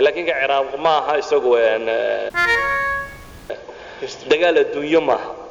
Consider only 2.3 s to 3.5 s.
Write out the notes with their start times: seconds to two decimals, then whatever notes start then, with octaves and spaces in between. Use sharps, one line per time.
2.36 F4
2.46 A#4
2.57 C#5